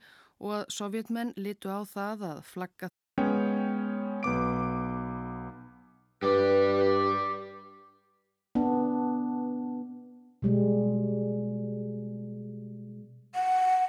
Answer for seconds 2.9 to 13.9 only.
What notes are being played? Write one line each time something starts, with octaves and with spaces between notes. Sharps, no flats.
G#3 B3 C#4 C#5 G5
B1 B3 D6 D7
G2 G4 B4 D5
B3 D4
B2 G3 G#3
F#5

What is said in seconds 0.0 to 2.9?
og að sovjetmenn litu á það að flagga